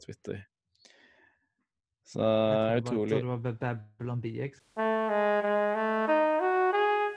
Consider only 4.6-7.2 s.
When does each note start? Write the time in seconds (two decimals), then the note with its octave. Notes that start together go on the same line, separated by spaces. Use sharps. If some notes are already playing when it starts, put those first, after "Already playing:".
4.78 A3
5.09 G#3
5.42 G#3
5.75 A3
6.08 D#4
6.40 F#4
6.73 G#4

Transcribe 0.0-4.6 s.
Twitter. Så jeg utrolig Jeg tror det var Babylon BX